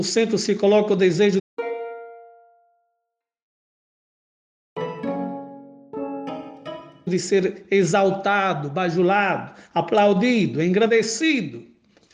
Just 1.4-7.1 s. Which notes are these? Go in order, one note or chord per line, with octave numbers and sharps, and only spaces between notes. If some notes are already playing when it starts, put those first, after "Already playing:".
A#4 F5
E2 E3 A4 B5
F#3 A#3 C#4 C#5
C#4 A4
C4 D#4
E4 D#5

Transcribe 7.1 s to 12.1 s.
de ser exaltado, bajulado, aplaudido, engrandecido.